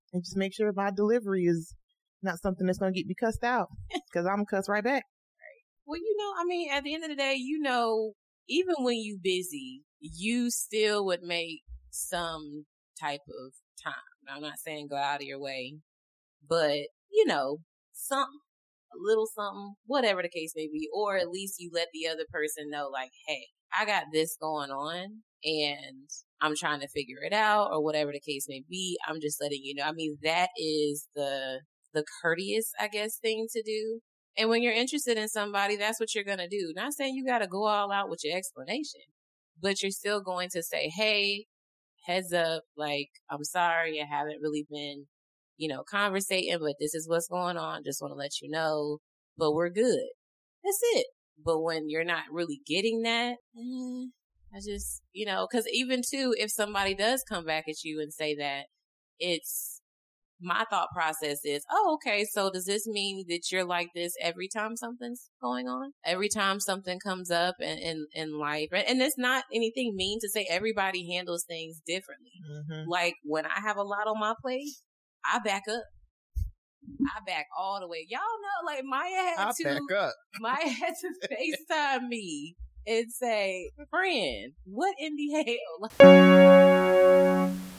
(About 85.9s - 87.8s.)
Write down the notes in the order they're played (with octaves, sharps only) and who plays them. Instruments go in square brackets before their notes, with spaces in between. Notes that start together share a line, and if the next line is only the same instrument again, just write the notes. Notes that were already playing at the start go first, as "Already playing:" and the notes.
[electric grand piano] F#3 C#4 C#5